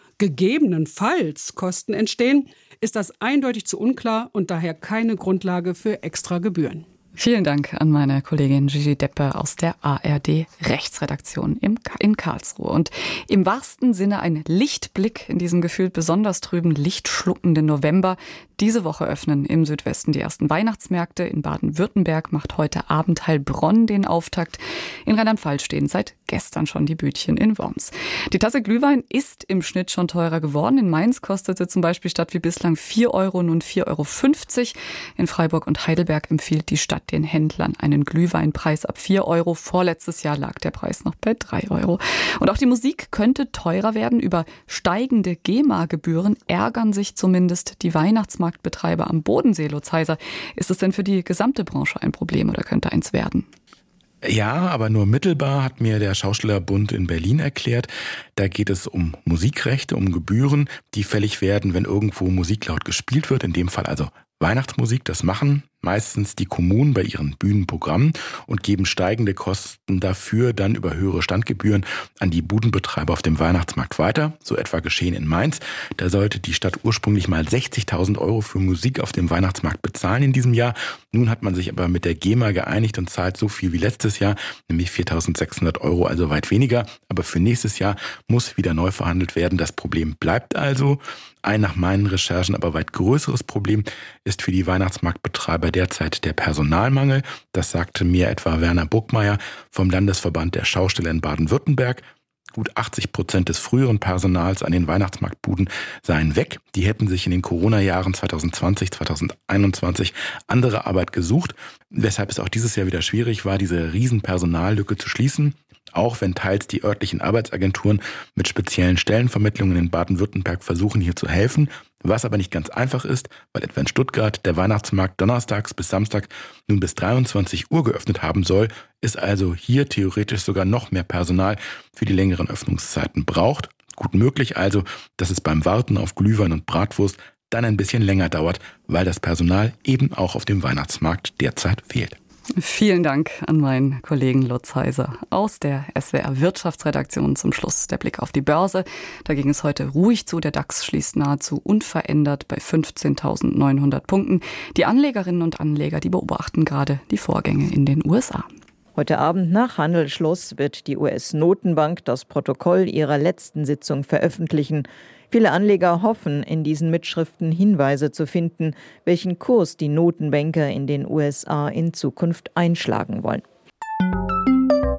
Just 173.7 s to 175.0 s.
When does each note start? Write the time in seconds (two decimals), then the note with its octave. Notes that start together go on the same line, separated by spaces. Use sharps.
173.82 A5
174.00 F#3
174.13 G1
174.29 E6
174.47 C4
174.70 D5
174.83 B1